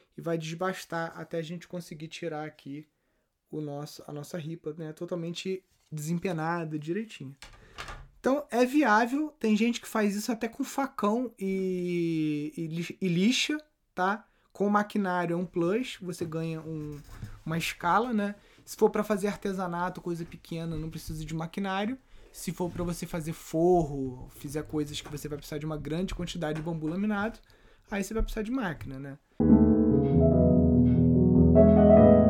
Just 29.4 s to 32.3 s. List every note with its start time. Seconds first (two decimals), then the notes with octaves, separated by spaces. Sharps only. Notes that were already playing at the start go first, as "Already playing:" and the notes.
Already playing: D#2 D#3 G#4 B4
29.49 A3
29.71 D#2
29.90 C#3
30.11 E2
30.21 E5
30.31 F#3 B4 D#5
30.52 E2
30.73 B2
30.94 E2
31.14 F#3
31.34 E2
31.55 G#3 C#5 E5
31.76 G#3 D#5 F#5
31.90 E5
31.96 A2 B4 D#5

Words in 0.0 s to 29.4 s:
e vai desbastar até a gente conseguir tirar aqui o nosso, a nossa ripa, né, totalmente desempenada, direitinho. Então é viável, tem gente que faz isso até com facão e, e, lixa, tá? Com maquinário é um plus, você ganha um, uma escala, né? Se for para fazer artesanato, coisa pequena, não precisa de maquinário. Se for para você fazer forro, fizer coisas que você vai precisar de uma grande quantidade de bambu laminado, aí você vai precisar de máquina, né?